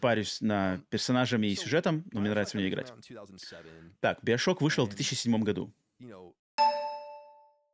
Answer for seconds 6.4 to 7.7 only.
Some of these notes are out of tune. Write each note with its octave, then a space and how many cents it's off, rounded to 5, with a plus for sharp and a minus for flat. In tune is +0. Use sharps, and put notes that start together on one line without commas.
D5 +0 A5 +0